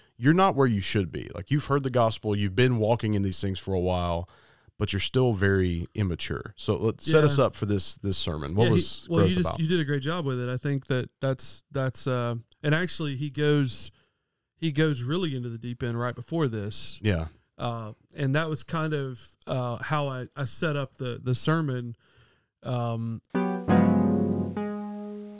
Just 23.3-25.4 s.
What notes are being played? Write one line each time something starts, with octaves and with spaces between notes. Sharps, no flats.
F#3 B3 G4
G2 C#3 F3 F#3 G#3 B3
G#3